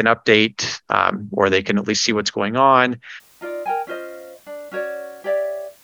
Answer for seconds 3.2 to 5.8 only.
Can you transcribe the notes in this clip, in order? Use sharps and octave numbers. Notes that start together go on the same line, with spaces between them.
D#4 F4 D5
A#4 G5 G#5
C#4 F4 C5 D#5
D4
C#4 F#4 C#5 D5
G4 C#5 D5 E5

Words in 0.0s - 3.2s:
update um, or they can at least see what's going on.